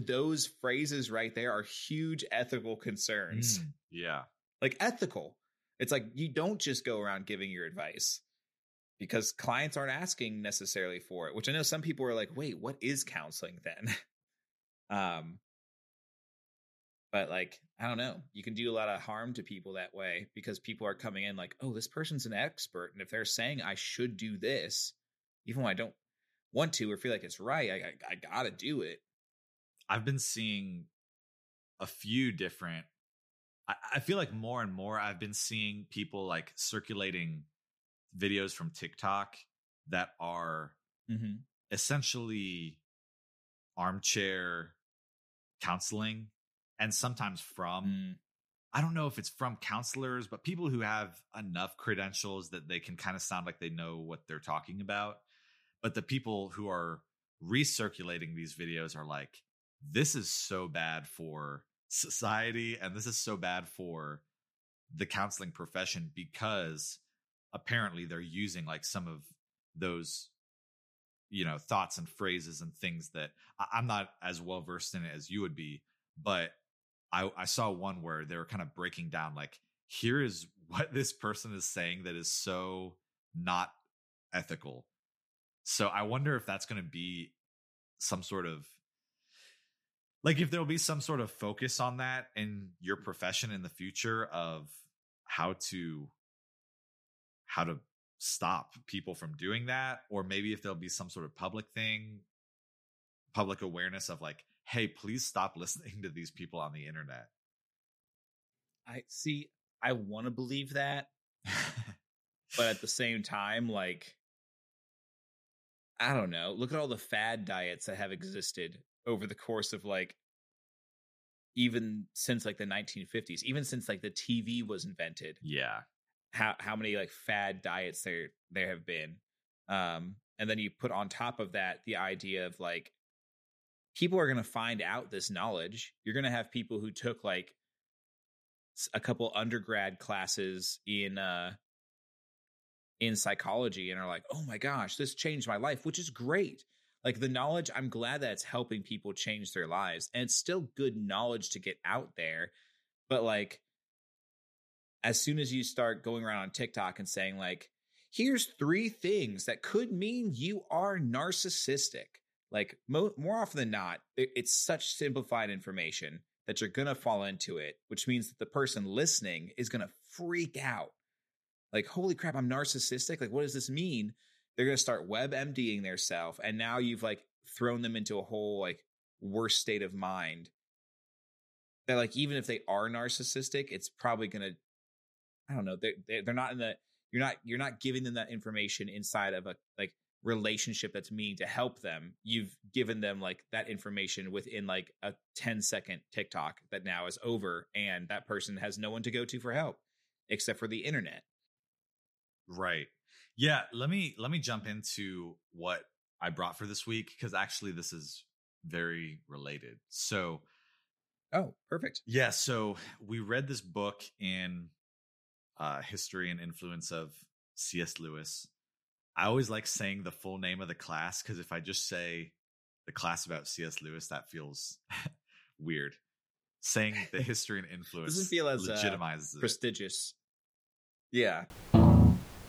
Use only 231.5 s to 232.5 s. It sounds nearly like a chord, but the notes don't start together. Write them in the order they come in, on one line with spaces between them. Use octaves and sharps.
A2 E2 C#3 F#3